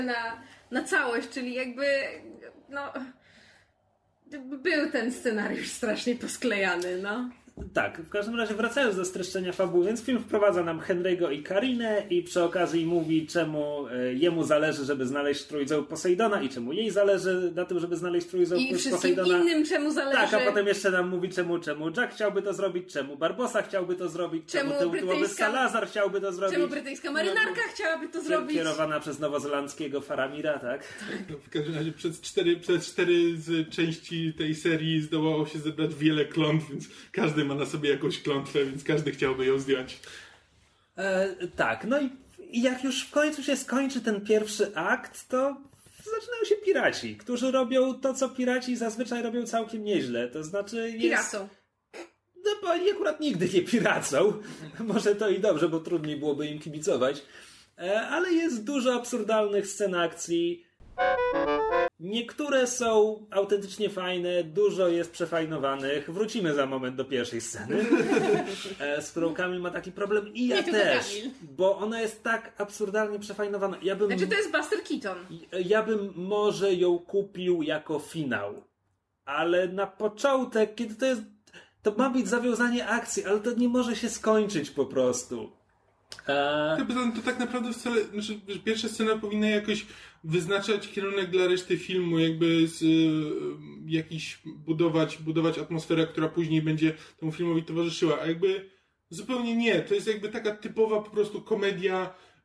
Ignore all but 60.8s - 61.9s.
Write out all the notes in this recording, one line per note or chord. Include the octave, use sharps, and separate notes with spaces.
C5 C#5 F#5
B4
D3 E3 C#5
D3 A4 D5
A4
F4 B4 C5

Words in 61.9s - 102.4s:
Niektóre są autentycznie fajne, dużo jest przefajnowanych. Wrócimy za moment do pierwszej sceny, e, z którą Kamil ma taki problem i ja Nie też, bo ona jest tak absurdalnie przefajnowana. Ja bym, Znaczy to jest Buster Keaton. ja bym może ją kupił jako finał, ale na początek, kiedy to jest, to ma być zawiązanie akcji, ale to nie może się skończyć po prostu. E, To, to tak naprawdę wcale, znaczy, wiesz, pierwsza scena powinna jakoś wyznaczać kierunek dla reszty filmu, jakby z, y, jakiś budować, budować atmosferę, która później będzie temu filmowi towarzyszyła, a jakby zupełnie nie. To jest jakby taka typowa po prostu komedia,